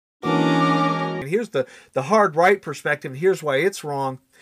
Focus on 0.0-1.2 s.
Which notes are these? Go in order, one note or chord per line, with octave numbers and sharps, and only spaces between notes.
E3 G#3 A#3 C#4 D4 F#4 A#4 D6